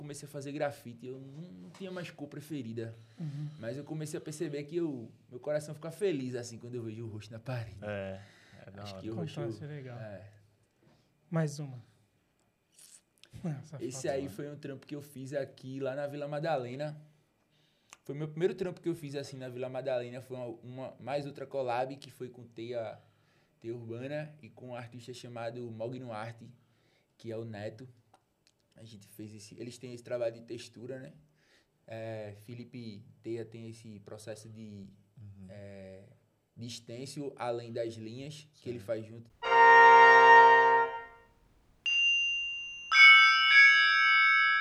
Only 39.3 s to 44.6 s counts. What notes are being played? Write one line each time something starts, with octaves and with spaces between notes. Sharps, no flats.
C3 A#4 F5 A#5
F7
E6 G6 C#7 D7
G#6 C#7 D7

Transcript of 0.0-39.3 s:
comecei a fazer grafite, eu não, não tinha mais cor preferida. Uhum. Mas eu comecei a perceber que eu, meu coração fica feliz assim quando eu vejo o rosto na parede. É. É Acho que o rosto. Contraste legal. é. Mais uma. Essa Esse aí foi um trampo que eu fiz aqui lá na Vila Madalena. Foi meu primeiro trampo que eu fiz assim na Vila Madalena. Foi uma, uma- mais outra collab que foi com Teia, Teia Urbana e com um artista chamado Mogno Arte, que é o Neto. A gente fez esse. Eles têm esse trabalho de textura, né? É, Felipe Teia tem esse processo de, é, de stencil além das linhas, que ele faz junto